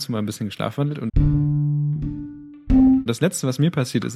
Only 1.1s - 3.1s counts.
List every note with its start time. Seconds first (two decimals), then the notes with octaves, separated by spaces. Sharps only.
1.16 D3
2.02 D4
2.70 C4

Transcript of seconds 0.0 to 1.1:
zu mal ein bisschen geschlafwandelt und